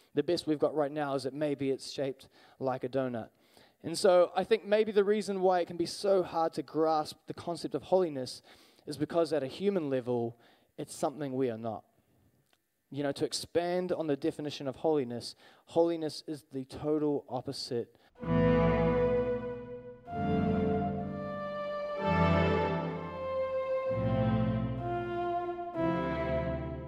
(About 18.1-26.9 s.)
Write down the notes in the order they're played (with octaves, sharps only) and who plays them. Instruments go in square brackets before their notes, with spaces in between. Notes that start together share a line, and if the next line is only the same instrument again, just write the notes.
[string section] B1 A2 E3 B3 [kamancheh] B4
[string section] G1 F2 D3 A3 [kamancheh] F5
[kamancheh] D5
[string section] F2 E3 G3 D4 A4
[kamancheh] C5
[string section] B1 A2 F3 C4
[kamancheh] F4
[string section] D2 C3 F3 C4 [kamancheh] E4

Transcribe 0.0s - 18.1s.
The best we've got right now is that maybe it's shaped like a donut. And so I think maybe the reason why it can be so hard to grasp the concept of holiness is because at a human level, it's something we are not. You know, to expand on the definition of holiness, holiness is the total opposite